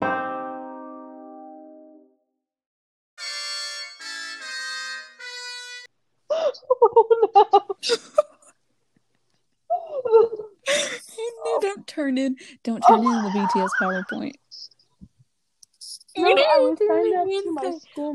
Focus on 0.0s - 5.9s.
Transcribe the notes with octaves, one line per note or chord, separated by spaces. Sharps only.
C4 D#4 G4 C5
C5 D5 F5 C#6
C#4 E4 A4 A5
B3 C5 D#5
B4